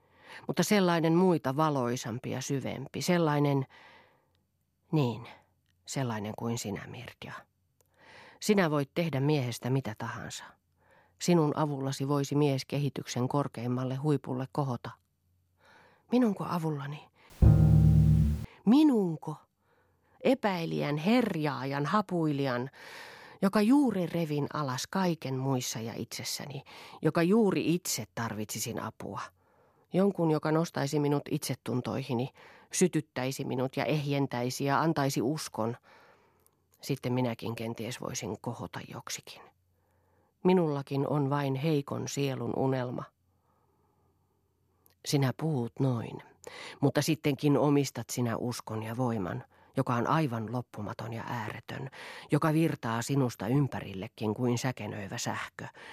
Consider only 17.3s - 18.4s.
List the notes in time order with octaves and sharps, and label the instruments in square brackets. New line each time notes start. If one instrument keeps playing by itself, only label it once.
[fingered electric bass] D2 A2 D#3